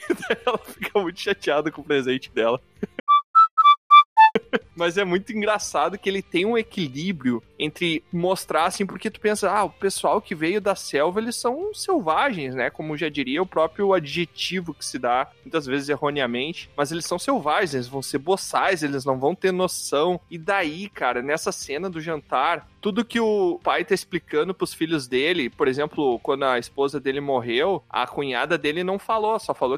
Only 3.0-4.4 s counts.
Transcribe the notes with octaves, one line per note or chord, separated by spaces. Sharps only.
D6
E6
E6
D6
D6
A5